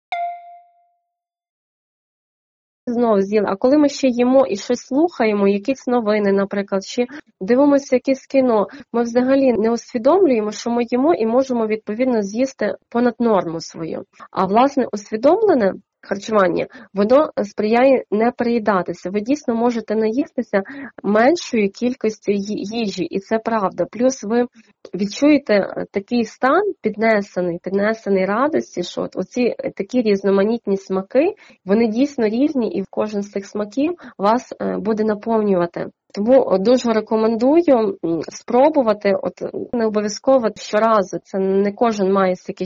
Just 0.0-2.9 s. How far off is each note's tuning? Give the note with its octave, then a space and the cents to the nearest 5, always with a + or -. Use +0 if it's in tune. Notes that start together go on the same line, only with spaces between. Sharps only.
F5 -5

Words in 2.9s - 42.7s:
знову з'їли. А коли ми ще їмо і щось слухаємо, якісь новини, наприклад, чи дивимося якесь кіно, ми взагалі не усвідомлюємо, що ми їмо і можемо відповідно з'їсти понад норму свою. А власне усвідомлене харчування, воно сприяє не переїдатися. Ви дійсно можете наїстися меншою кількістю їжі, і це правда. Плюс ви відчуєте такий стан піднесений, піднесений радості, що от оці такі різноманітні смаки, вони дійсно різні, і в кожен з цих смаків вас е, буде наповнювати. Тому дуже рекомендую спробувати, от не обов'язково щоразу, це не кожен має стільки